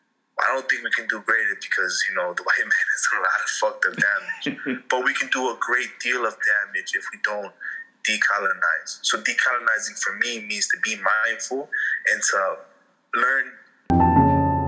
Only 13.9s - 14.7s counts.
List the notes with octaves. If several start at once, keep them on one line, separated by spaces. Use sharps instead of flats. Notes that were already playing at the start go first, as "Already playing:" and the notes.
Already playing: F2 E3 G5
A5
C#3 A5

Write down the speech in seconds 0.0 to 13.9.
I don't think we can do greater because you know the white man has a lot of fucked up damage, but we can do a great deal of damage if we don't decolonize. So decolonizing for me means to be mindful and to learn